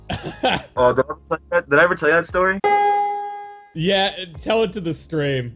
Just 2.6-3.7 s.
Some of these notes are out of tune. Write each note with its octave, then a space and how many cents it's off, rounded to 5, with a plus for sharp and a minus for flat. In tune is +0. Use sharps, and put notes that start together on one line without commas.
G#4 -30